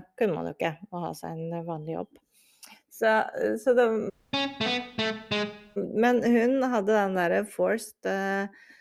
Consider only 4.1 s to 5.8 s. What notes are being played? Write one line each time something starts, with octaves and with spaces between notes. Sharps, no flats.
C#4
A3
B3
A3
G#3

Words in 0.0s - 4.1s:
kunne man jo ikke, å ha seg en vanlig jobb. Så, så det,